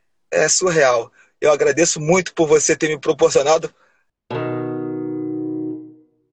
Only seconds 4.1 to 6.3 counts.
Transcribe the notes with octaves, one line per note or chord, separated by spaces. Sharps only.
B2 D#3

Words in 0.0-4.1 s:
é, surreal. Eu agradeço muito por você ter me proporcionado